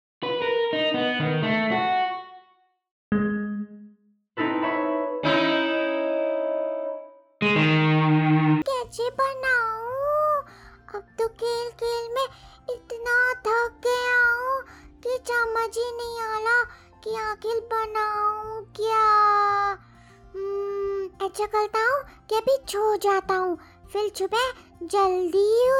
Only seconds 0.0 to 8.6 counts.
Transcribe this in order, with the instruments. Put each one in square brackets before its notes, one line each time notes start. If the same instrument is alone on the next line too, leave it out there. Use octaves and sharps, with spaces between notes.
[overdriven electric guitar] B4
A#4
D#4
B3
D#3
A3
F#4
[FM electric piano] G#3
[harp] C4 D#4 E4 A4 B4
C#5 E5 B5
[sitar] C#4 D#4 E4
[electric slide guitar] G#3
D#3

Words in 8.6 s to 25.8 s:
कैसे बनाऊँ? अब तो खेल खेल में इतना थक गया हूँ कि समझ ही नहीं आ रहा कि आखिर बनाऊँ क्या। ऐसा करता हूँ कि अभी छो जाता हूँ। फिर सुबह जल्दी